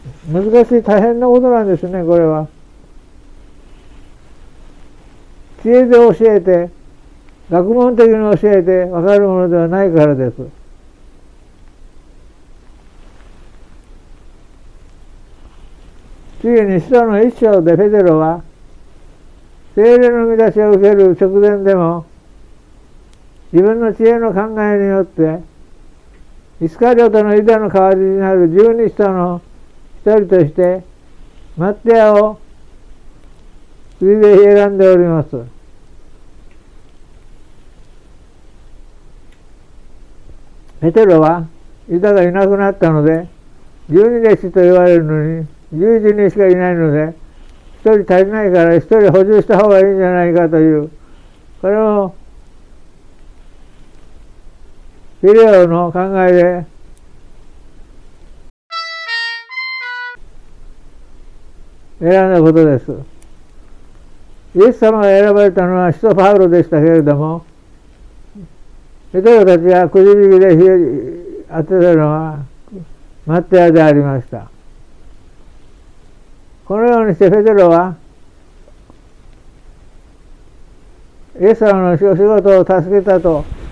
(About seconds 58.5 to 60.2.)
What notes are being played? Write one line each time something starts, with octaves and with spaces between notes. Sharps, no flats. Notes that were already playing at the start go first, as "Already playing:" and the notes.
E5
A#4
C6
B4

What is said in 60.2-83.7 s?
選んだことです。イエス様が選ばれたのは使徒パウロでしたけれども、ペテロたちがくじ引きで当てたのはマッテアでありましたこのようにしてペテロはイエス様の仕事を助けたと